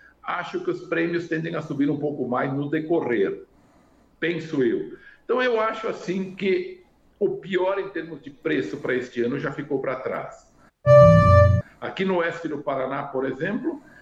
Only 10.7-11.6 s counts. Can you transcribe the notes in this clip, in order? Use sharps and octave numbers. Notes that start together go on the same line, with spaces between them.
C3 D5
C2 G#2 E3
F#2 A#2 F3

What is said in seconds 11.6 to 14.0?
Aqui no oeste do Paraná, por exemplo,